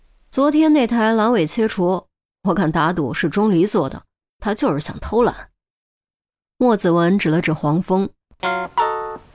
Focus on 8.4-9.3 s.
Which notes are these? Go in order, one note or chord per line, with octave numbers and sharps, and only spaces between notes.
F#3 F4 F5
F#4 A4 D#5 A#5